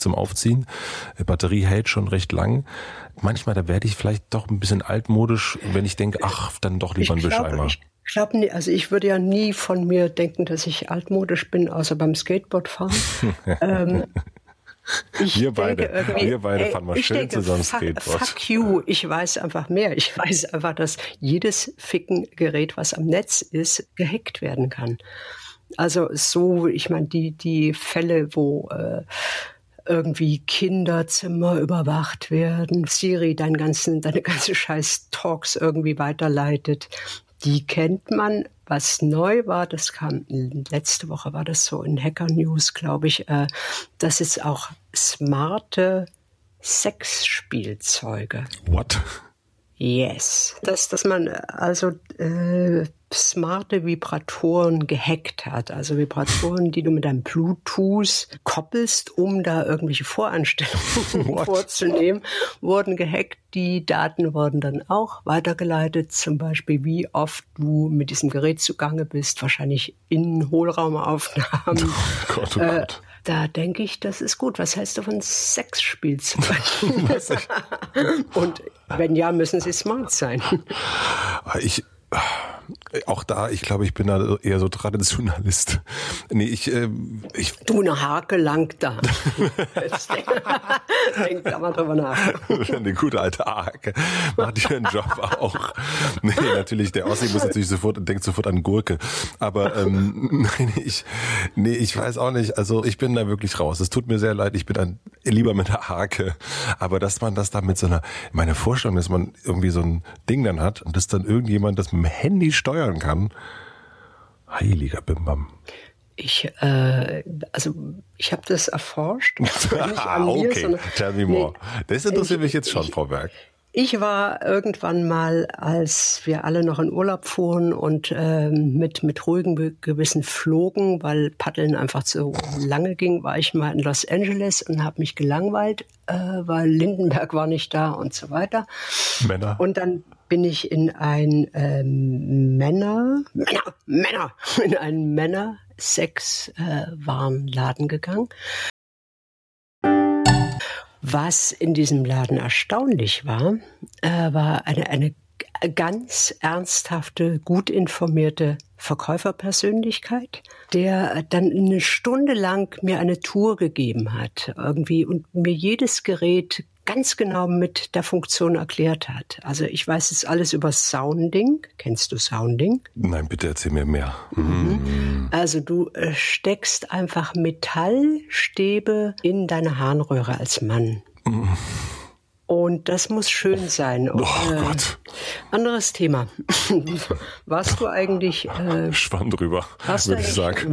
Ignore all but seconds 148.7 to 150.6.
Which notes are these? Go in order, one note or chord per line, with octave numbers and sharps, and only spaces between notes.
D4 G4
F#5 A5